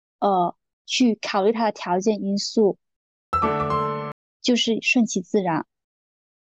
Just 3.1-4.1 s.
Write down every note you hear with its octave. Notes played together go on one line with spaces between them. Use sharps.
E6
D3 A3 D4 D6
D6
C6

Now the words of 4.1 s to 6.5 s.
就是顺其自然。